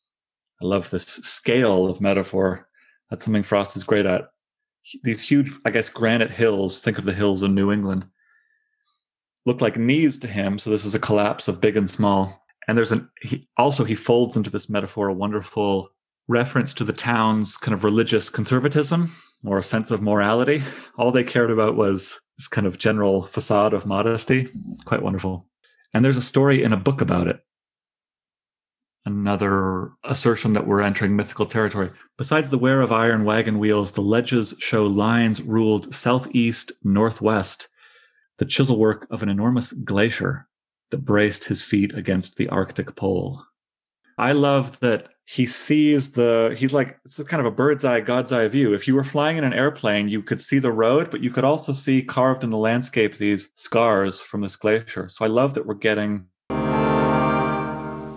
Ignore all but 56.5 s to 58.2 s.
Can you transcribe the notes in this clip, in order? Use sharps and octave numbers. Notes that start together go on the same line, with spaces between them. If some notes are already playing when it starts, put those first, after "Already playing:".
Already playing: D2 C3 D#3
A4
G4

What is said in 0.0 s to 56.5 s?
I love this scale of metaphor. That's something frost is great at these huge, I guess, granite hills. Think of the hills in New England. Look like knees to him. So this is a collapse of big and small. And there's an he, also he folds into this metaphor a wonderful reference to the town's kind of religious conservatism or a sense of morality. All they cared about was this kind of general facade of modesty. Quite wonderful. And there's a story in a book about it another assertion that we're entering mythical territory. Besides the wear of iron wagon wheels, the ledges show lines ruled southeast, northwest, the chisel work of an enormous glacier that braced his feet against the Arctic pole. I love that he sees the, he's like, it's kind of a bird's eye, God's eye view. If you were flying in an airplane, you could see the road, but you could also see carved in the landscape these scars from this glacier. So I love that we're getting